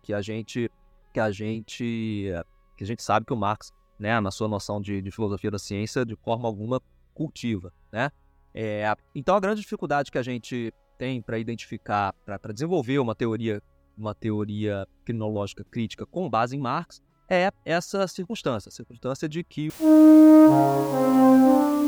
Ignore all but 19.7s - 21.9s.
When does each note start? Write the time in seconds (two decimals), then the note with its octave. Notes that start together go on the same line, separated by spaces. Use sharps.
19.81 D#4
20.48 C#3
20.92 C4
21.46 D4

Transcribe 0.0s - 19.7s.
Que a gente, que a gente, que a gente sabe que o Marx, né, na sua noção de, de filosofia da ciência, de forma alguma cultiva, né? É, então a grande dificuldade que a gente tem para identificar, para desenvolver uma teoria, uma teoria criminológica crítica com base em Marx, é essa circunstância, a circunstância de que